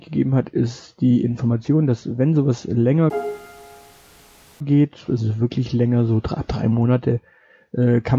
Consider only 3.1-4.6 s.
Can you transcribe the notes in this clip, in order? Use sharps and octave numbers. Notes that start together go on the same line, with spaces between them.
G#4 F5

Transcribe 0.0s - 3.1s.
gegeben hat, ist die Information, dass wenn sowas länger